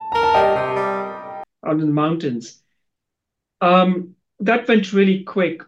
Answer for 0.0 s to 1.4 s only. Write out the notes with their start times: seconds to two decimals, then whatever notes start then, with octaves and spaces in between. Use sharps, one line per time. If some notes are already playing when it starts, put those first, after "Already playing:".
Already playing: A5
0.12 A#4 A#5
0.23 A5
0.34 G3 D#5 G5
0.54 C3
0.74 G3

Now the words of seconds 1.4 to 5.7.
out in the mountains. Um, that went really quick.